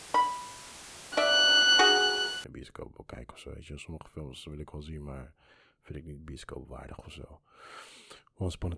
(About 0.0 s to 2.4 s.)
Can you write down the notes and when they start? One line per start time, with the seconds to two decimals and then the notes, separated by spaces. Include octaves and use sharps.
0.14 B5
1.17 D5 E5 F#6
1.79 F#4 G#4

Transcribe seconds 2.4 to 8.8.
de bioscoop wil kijken of zo. Weet je. Sommige films wil ik wel zien, maar vind ik niet bioscoopwaardig of zo. Once Upon